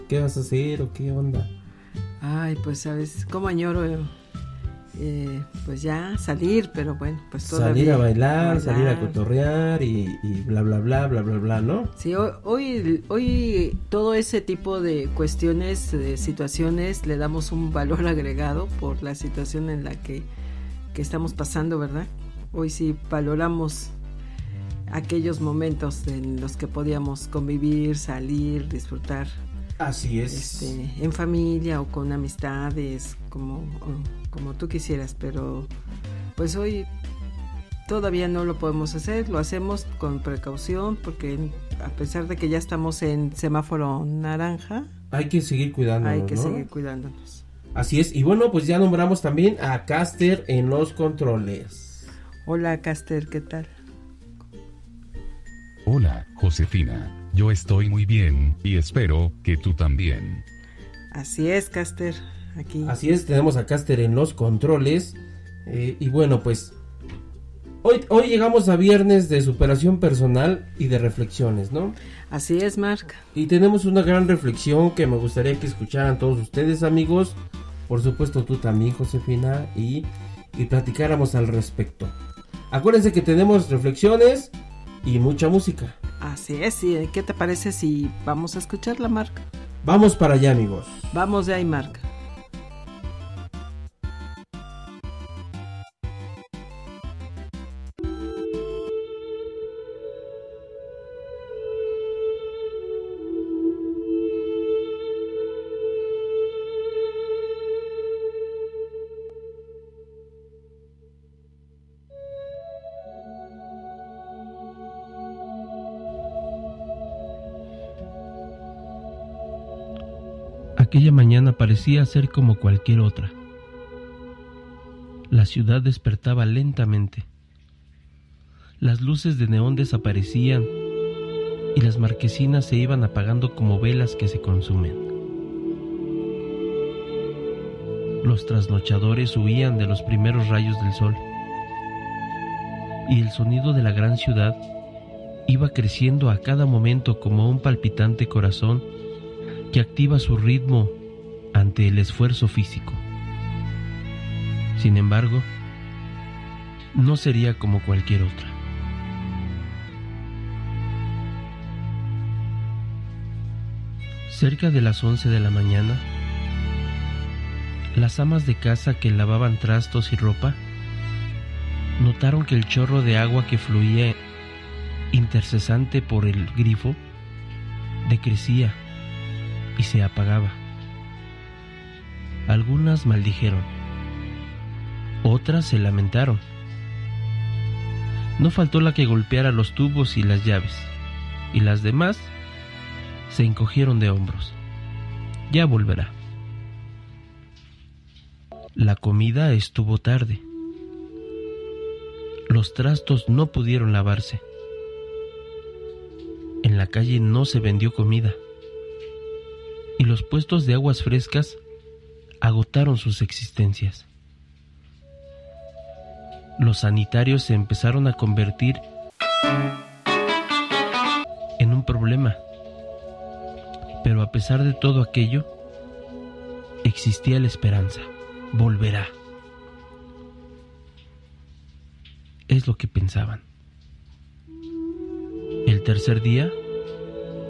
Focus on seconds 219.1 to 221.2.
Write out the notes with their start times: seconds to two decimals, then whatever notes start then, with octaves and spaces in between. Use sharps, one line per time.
219.22 E5
219.43 C#3 G#3 D4
220.07 G#3 D4 F#4 G#4
220.29 E4
220.50 D4
220.72 G#3 C#4 D4 G#4
220.94 B3
221.05 D4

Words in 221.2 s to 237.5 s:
en un problema. Pero a pesar de todo aquello, existía la esperanza. Volverá. Es lo que pensaban. El tercer día,